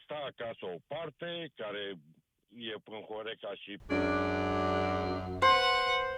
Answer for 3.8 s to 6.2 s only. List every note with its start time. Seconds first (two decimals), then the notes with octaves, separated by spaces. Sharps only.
3.90 F#2 G#3 C#4 D4
5.42 B4 C5 F#5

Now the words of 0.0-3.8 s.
stă acasă o parte, care e prin Horeca și